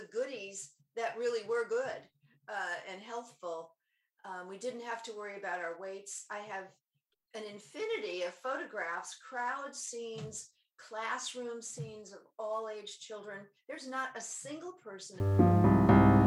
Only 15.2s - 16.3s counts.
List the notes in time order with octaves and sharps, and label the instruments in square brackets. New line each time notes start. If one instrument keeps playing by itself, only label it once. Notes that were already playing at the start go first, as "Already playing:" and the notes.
Already playing: [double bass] G2
[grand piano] F3
[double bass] G#2
[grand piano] C2
[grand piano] C2 [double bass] G#2